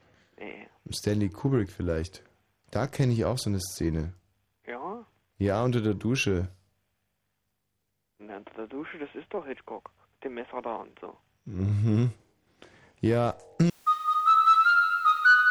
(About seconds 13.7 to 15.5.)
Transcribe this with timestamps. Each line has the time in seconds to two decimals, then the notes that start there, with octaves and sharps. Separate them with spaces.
13.87 D#6
14.07 D#6
14.26 E6
14.46 E6
14.65 F6
15.05 D#6
15.25 F#6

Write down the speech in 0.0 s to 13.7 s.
nee. Stanley Kubrick vielleicht. Da kenne ich auch so eine Szene. Ja, Ja, unter der Dusche. na, unter der Dusche, das ist doch Hitchcock. Dem Messer da und so. Mhm. Ja,